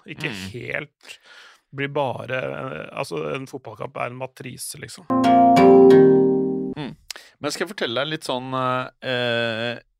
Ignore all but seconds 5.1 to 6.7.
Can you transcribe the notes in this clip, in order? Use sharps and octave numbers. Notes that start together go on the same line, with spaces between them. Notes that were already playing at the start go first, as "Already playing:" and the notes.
Already playing: F2 A#2 C4
F3 A#3
F2 G3
D#3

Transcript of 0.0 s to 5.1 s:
Ikke Mm. helt blir bare eh, Altså, en fotballkamp er en matrise, liksom.